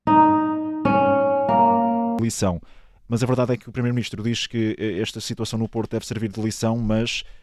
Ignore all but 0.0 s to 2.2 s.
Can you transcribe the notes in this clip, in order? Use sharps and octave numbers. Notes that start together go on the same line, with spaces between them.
D#4
C#4
A#3